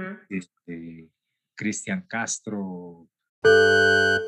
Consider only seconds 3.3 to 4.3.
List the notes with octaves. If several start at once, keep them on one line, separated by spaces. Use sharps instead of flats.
G2 A4 F#6 G6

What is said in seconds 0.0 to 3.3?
eh, Cristian Castro,